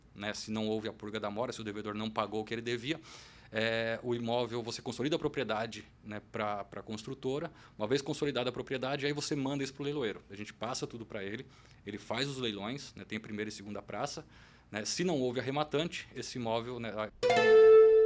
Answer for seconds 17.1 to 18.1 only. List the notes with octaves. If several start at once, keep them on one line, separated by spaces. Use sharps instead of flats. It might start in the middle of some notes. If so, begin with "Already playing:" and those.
B4
F5
A4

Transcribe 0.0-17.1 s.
Né? Se não houve a purga da mora, se o devedor não pagou o que ele devia, é, o imóvel, você consolida a propriedade né, para a construtora. Uma vez consolidada a propriedade, aí você manda isso para o leiloeiro. A gente passa tudo para ele, ele faz os leilões, né, tem primeira e segunda praça. Né? Se não houve arrematante, esse imóvel, né,